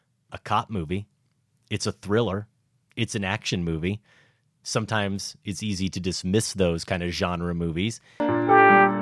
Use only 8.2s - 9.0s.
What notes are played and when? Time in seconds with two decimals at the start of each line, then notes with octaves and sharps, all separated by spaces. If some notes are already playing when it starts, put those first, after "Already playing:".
Already playing: A#3 D4
8.28 A#2
8.48 G4 A4
8.70 G3